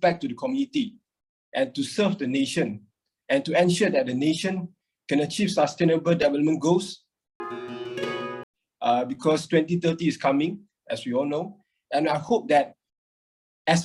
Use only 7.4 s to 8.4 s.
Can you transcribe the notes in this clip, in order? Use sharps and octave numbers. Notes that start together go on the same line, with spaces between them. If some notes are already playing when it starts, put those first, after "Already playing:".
Already playing: B3 F4 G#4
B2
B2
B2
C#5
B3 G#4 B4
B3